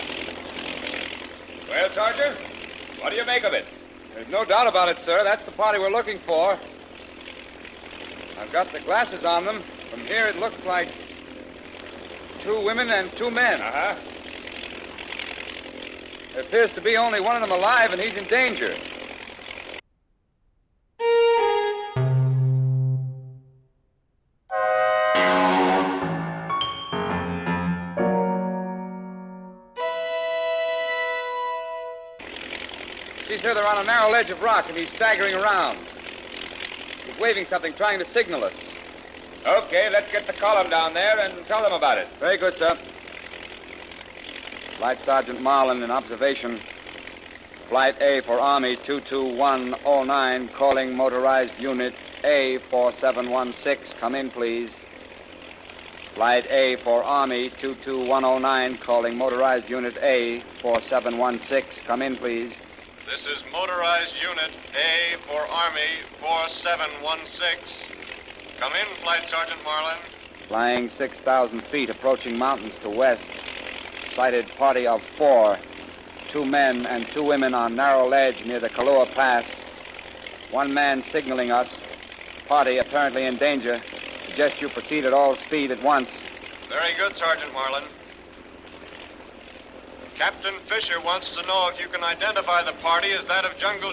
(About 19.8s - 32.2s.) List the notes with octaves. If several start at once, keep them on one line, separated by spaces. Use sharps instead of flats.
A#4
G#4
C3
C5 D#5 F#5
F#2
A1
C#6
G7
F#1
F2
F2
F#3 A#3 C#5 D5
B4 E5